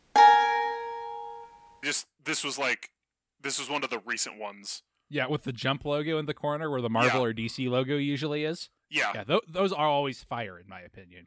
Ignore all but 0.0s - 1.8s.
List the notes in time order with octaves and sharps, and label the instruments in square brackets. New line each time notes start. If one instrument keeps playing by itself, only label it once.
[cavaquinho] A#4 G#5